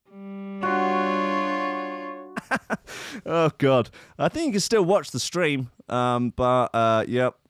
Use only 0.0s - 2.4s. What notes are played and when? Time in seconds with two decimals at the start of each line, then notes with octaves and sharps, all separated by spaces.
0.10 G3
0.63 D4 F4 F#4 C#5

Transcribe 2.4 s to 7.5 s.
oh God, I think you can still watch the stream. Um, but uh, yep.